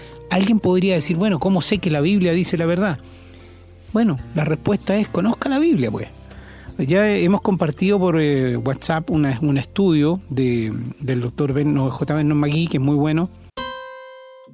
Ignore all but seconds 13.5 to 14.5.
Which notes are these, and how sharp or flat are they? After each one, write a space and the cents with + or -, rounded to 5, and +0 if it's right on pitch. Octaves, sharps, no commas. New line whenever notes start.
C5 -5 B5 +0